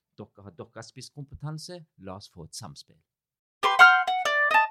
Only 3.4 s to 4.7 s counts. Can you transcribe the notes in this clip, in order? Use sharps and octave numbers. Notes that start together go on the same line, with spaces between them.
G4 B4 C6
F#5 C6 F6 G6
F#5
D5
D#5 A5